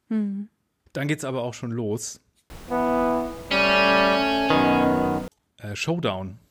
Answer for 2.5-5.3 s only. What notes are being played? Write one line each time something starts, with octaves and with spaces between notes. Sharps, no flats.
E3 B3
G3 A3 C#4
F#2 B2 D#3 B3